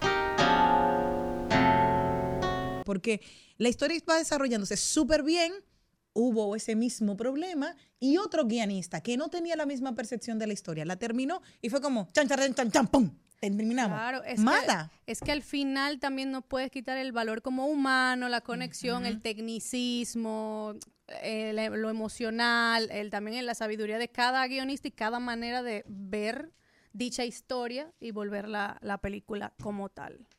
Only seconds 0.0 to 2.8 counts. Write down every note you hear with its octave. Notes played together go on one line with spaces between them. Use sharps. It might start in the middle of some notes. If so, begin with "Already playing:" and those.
D#4 G4 A#4
F3 B3 C#4 D4 F#4 G#4
F2 C3 F#3 A3
F#4